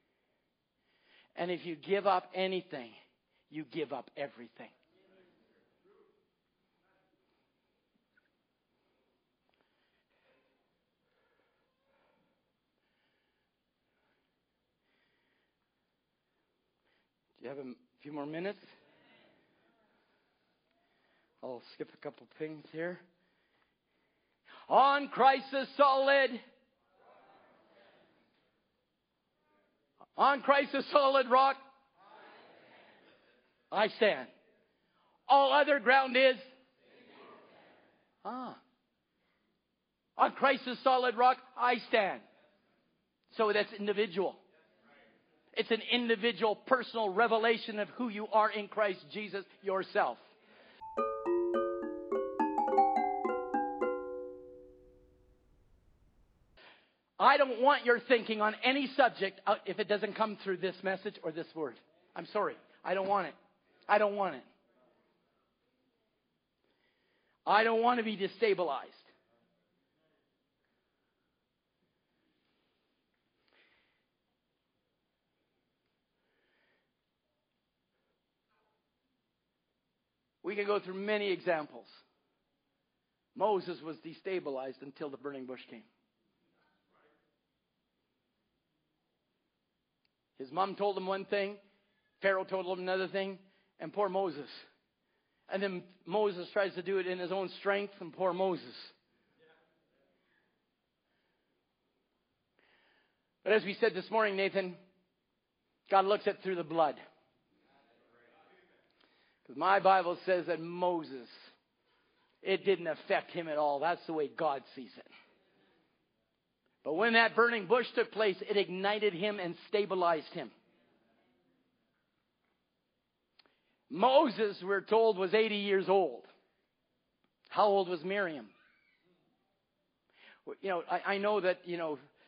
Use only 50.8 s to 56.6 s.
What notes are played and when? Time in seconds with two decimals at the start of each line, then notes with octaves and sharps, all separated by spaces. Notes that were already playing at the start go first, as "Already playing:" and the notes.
Already playing: A5
50.97 A4 C#5
51.26 F4 A#5
51.54 A4 C#5
51.82 D#4
52.12 G4 C5
52.39 D#4 A5
52.58 G#5
52.68 G4 C5
52.77 G5
52.96 D4 F#5
53.25 F#4 B4
53.54 D4
53.81 F#4 B4